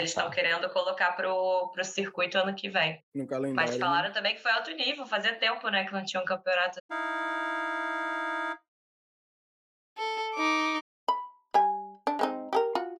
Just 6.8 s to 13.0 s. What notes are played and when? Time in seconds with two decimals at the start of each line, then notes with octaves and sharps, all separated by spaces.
6.91 D#4 E4 F5
9.98 A4
10.35 D#4 D6
11.08 B5
11.54 G3 G#5
12.07 D4
12.19 G#3 C4 D#4
12.53 G4 G#4 A#4
12.75 F4 F#4